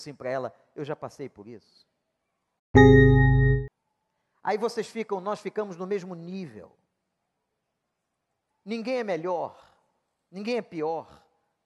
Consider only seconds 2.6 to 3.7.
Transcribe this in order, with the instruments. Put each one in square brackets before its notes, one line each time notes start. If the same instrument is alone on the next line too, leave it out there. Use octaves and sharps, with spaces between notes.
[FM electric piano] G#1 C3 G#4 A#6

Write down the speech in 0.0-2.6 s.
assim para ela: Eu já passei por isso.